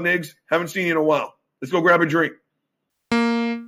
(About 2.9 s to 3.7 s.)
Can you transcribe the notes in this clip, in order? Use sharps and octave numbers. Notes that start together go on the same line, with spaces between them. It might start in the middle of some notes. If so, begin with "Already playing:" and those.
A#3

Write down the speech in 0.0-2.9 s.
Niggs? Haven't seen you in a while. Let's go grab a drink.